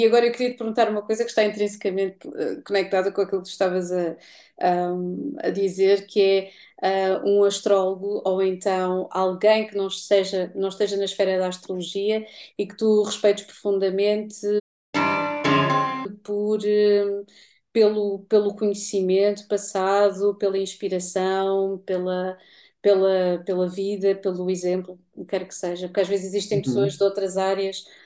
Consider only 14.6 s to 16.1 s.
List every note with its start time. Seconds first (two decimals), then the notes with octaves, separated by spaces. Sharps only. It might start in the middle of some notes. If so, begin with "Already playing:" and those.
14.94 G#2 E3 G3 D4
15.44 F#2 D3 F3 G#3 C#4
15.70 C4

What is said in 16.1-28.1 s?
por, um, pelo, pelo conhecimento passado, pela inspiração, pela, pela, pela vida, pelo exemplo, quer que seja, porque às vezes existem pessoas Uhum. de outras áreas